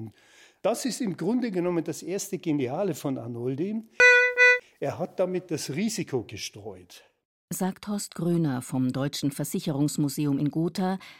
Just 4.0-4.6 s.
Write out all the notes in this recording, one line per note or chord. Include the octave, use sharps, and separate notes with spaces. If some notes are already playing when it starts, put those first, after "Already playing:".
Already playing: B4
B4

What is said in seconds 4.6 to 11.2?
Er hat damit das Risiko gestreut. Sagt Horst Gröner vom Deutschen Versicherungsmuseum in Gotha,